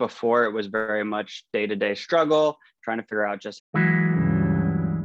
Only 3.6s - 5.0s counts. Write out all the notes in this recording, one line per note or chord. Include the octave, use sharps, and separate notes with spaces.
E3 F#3 G#3
D2 G2 C#3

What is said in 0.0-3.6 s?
before it was very much day-to-day struggle, trying to figure out just